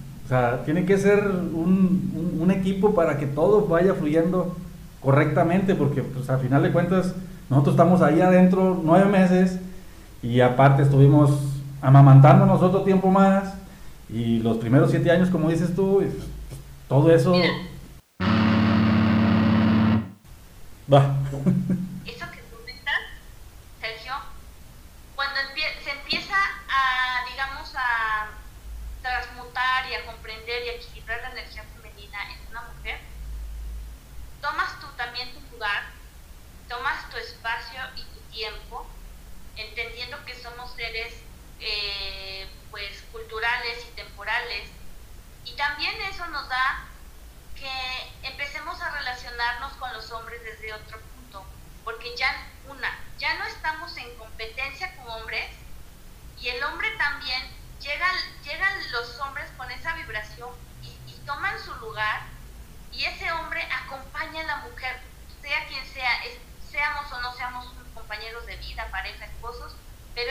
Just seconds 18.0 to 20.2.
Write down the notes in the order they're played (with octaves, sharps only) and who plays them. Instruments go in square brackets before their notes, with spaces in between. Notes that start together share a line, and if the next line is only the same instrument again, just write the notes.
[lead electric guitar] F#2 A2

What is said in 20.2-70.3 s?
va. Eso que comentas, Sergio, cuando se empieza a, digamos, a transmutar y a comprender y a equilibrar la energía femenina en una mujer, tomas tú también tu lugar, tomas tu espacio y tu tiempo, entendiendo que somos seres eh, pues culturales y temporales y también eso nos da que empecemos a relacionarnos con los hombres desde otro punto, porque ya una, ya no estamos en competencia con hombres y el hombre también llega, llegan los hombres con esa vibración y, toman su lugar y ese hombre acompaña a la mujer, sea quien sea, seamos o no seamos compañeros de vida, pareja, esposos, pero